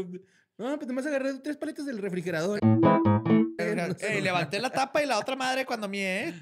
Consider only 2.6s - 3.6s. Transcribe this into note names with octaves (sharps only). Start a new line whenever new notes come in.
A2
E3 G#3 C4 E4
G#2
E3 A3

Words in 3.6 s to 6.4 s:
eh. Eh, eh, levanté la tapa y la otra madre cuando mí, ¿eh?